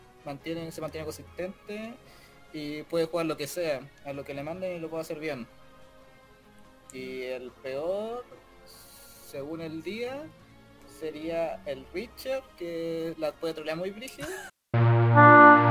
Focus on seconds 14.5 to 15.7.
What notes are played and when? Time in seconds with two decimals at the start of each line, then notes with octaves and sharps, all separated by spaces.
14.74 A#2
15.16 D4